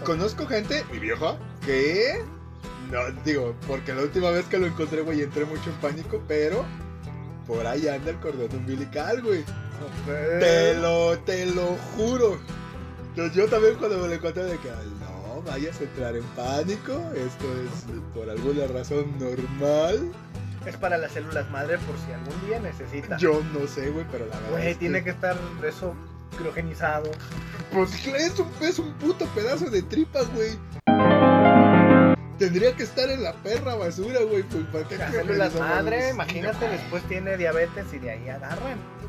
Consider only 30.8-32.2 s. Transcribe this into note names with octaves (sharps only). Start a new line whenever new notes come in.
G#2 G5
C5
F3
D5
C4 G#5
G#5
G#3
F5
G#2
F3
C4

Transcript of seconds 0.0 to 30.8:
Conozco gente, mi vieja, que. No, digo, porque la última vez que lo encontré, güey, entré mucho en pánico, pero. Por ahí anda el cordón umbilical, güey. Ok. Te lo, te lo juro. Entonces yo también cuando me lo encontré de que, "Ay, no, vayas a entrar en pánico. Esto es por alguna razón normal. Es para las células madre por si algún día necesita. Yo no sé, güey, pero la verdad. Güey, es tiene que estar eso criogenizado. Pues es un, es un puto pedazo de tripa, güey.